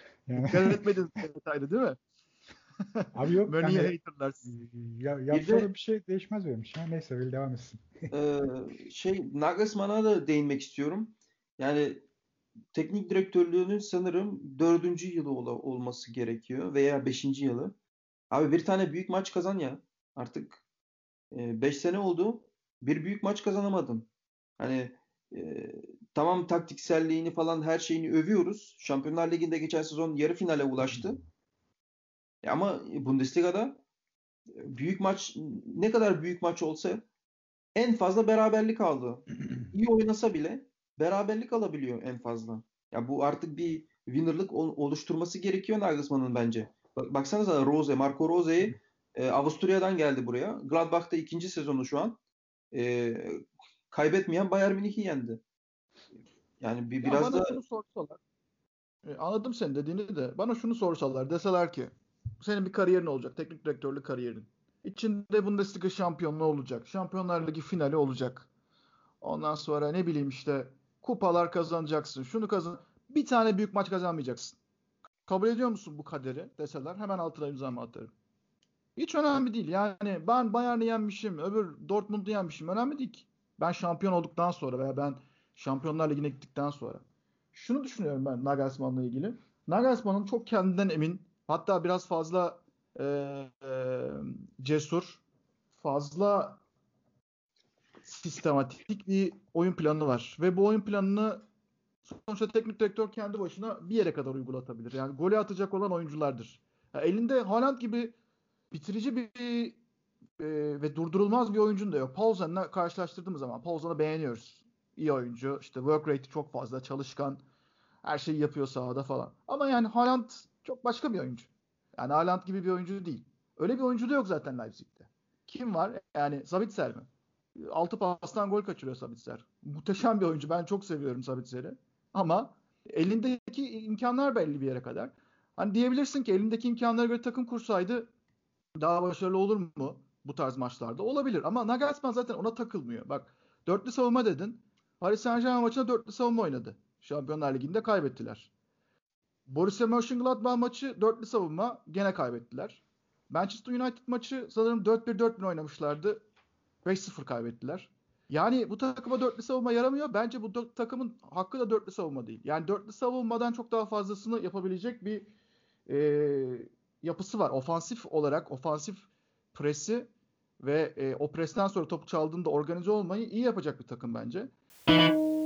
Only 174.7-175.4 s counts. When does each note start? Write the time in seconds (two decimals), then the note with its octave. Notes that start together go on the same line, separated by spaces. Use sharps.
174.88 E3 D#4
174.99 E3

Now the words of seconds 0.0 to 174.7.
Yani. Dikkat etmediniz detaylı değil mi? Abi yok. Mönü'ye yani, haterlar. Ya, yapsa bir, de, bir şey değişmez benim için. Neyse öyle devam etsin. e, şey Nagelsmann'a da değinmek istiyorum. Yani teknik direktörlüğünün sanırım dördüncü yılı ol- olması gerekiyor veya beşinci yılı. Abi bir tane büyük maç kazan ya. Artık e, beş sene oldu. Bir büyük maç kazanamadın. Hani e, tamam taktikselliğini falan her şeyini övüyoruz. Şampiyonlar Ligi'nde geçen sezon yarı finale ulaştı. E ama Bundesliga'da e, büyük maç ne kadar büyük maç olsa en fazla beraberlik aldı. İyi oynasa bile beraberlik alabiliyor en fazla. Ya bu artık bir winner'lık oluşturması gerekiyor Nagelsmann'ın bence. Bak, baksanıza Rose, Marco Rose'yi e, Avusturya'dan geldi buraya. Gladbach'ta ikinci sezonu şu an. E, kaybetmeyen Bayern Münih'i yendi. Yani bir, biraz da şunu sorsalar. E, anladım sen dediğini de. Bana şunu sorsalar. Deseler ki senin bir kariyerin olacak. Teknik direktörlük kariyerin. İçinde Bundesliga şampiyonluğu olacak. Şampiyonlar Ligi finali olacak. Ondan sonra ne bileyim işte kupalar kazanacaksın. Şunu kazan. Bir tane büyük maç kazanmayacaksın. Kabul ediyor musun bu kaderi deseler hemen altına imzamı atarım. Hiç önemli değil. Yani ben Bayern'i yenmişim, öbür Dortmund'u yenmişim. Önemli değil ki. Ben şampiyon olduktan sonra veya ben Şampiyonlar Ligi'ne gittikten sonra. Şunu düşünüyorum ben Nagelsmann'la ilgili. Nagelsmann'ın çok kendinden emin, hatta biraz fazla e, e, cesur, fazla sistematik bir oyun planı var. Ve bu oyun planını sonuçta teknik direktör kendi başına bir yere kadar uygulatabilir. Yani golü atacak olan oyunculardır. Yani elinde Haaland gibi bitirici bir e, ve durdurulmaz bir oyuncun da yok. Paulsen'la karşılaştırdığımız zaman Paulsen'ı beğeniyoruz. İyi oyuncu. İşte work rate çok fazla. Çalışkan. Her şeyi yapıyor sahada falan. Ama yani Haaland çok başka bir oyuncu. Yani Haaland gibi bir oyuncu değil. Öyle bir oyuncu da yok zaten Leipzig'te. Kim var? Yani Sabitzer mi? Altı pastan gol kaçırıyor Sabitzer. Muhteşem bir oyuncu. Ben çok seviyorum Sabitzer'i. Ama elindeki imkanlar belli bir yere kadar. Hani diyebilirsin ki elindeki imkanlara göre takım kursaydı daha başarılı olur mu? Bu tarz maçlarda olabilir. Ama Nagelsmann zaten ona takılmıyor. Bak dörtlü savunma dedin. Paris Saint Germain maçında dörtlü savunma oynadı. Şampiyonlar Ligi'nde kaybettiler. Borussia Mönchengladbach maçı dörtlü savunma gene kaybettiler. Manchester United maçı sanırım 4-1-4-1 oynamışlardı. 5-0 kaybettiler. Yani bu takıma dörtlü savunma yaramıyor. Bence bu takımın hakkı da dörtlü savunma değil. Yani dörtlü savunmadan çok daha fazlasını yapabilecek bir e, yapısı var. Ofansif olarak ofansif presi ve e, o presten sonra topu çaldığında organize olmayı iyi yapacak bir takım bence.